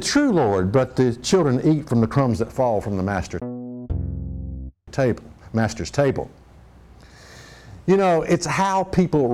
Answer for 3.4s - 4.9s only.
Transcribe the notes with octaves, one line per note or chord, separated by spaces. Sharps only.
B2
C2 F2